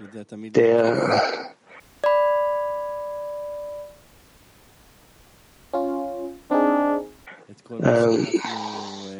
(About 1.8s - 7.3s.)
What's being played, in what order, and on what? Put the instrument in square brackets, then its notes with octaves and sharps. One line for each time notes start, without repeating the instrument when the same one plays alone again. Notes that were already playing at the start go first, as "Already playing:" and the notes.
[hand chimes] D5 B5
[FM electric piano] C#4 F4
[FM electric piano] C4 D#4 G#4 [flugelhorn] D4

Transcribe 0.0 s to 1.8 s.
der